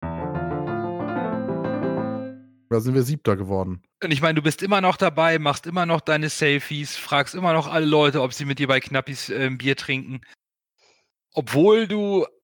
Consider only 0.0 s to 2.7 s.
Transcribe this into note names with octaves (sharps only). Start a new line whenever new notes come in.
E2
D3 F3
E2 F4
D3 F3
A2 F4
F3
A2 D4
F4
F3 B3
A3
A2 C4
E3 G3
A2 C4
D4
E3 G3 C4
A2